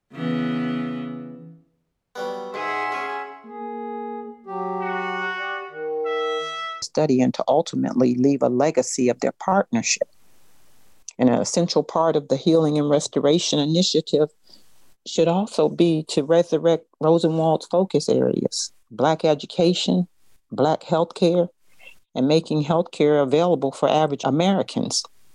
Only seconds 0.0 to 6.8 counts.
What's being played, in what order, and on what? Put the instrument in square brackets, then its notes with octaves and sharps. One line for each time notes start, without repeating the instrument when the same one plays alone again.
[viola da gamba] C#3 E3 B3
[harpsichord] F#3 G3 B3
[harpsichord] G#2 [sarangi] G#4 [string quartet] E5 F#5 C6
[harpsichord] C#4 [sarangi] G#4
[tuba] A#3 [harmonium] G#4
[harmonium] F#3 G4
[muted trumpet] F#4
[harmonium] G4 D5
D#3
[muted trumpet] E5